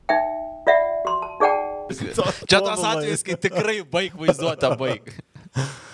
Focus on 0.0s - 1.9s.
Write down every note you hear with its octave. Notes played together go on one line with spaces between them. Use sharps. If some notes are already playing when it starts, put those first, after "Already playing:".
D#4 E5 G5
F4 D5 E5 F#5
F#4 C6
A5
D#4 G#4 D5 F#5 G5 A5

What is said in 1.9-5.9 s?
Tik- to- Čia tas atvejis, kai tikrai baig vaizduotę, baig.